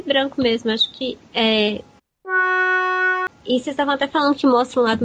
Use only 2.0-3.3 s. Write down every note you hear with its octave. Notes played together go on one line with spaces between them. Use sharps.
F#4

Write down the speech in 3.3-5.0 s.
E vocês estavam até falando que mostra um lado